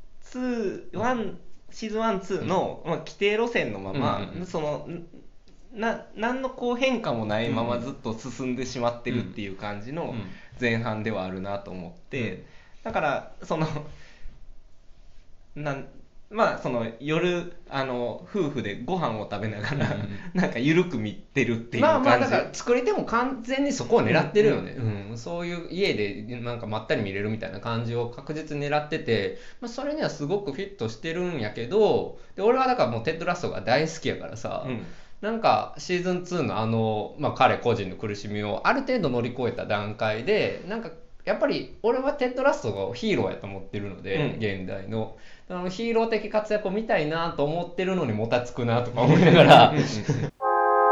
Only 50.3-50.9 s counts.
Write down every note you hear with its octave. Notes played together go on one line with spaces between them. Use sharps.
F4 G#4 C5 G5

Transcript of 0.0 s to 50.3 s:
2 1 シーズン12の、まあ、規定路線のまま、うんうんうん。そのんな何のこう変化もないままずっと進んでしまってるっていう感じのうん。前半ではあるなと思って、うん。だからそのなんまあその夜あの夫婦でご飯を食べながら、うんなんか緩く見てるっていうまあ感じ、まあだから作り手も完全にそこを狙ってるよね、うん。そういう家でなんかまったり見れるみたいな感じを確実に狙ってて、まあ、それにはすごくフィットしてるんやけどで俺はだからもうテッド・ラッソが大好きやからさ、うん なんかシーズン2のあの、まあ、彼個人の苦しみをある程度乗り越えた段階でなんか やっぱり俺はテッド・ラッソがヒーローやと思ってるので、うん。現代の。あのヒーロー的活躍を見たいなと思ってるのにもたつくなとか思いながら